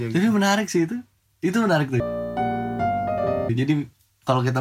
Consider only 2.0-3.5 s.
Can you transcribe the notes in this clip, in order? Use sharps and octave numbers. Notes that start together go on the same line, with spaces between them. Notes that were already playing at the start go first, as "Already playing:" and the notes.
Already playing: A#1 D5
A#2 G3 F#5
G1 F5
D#5
D5
F2 C3 D#5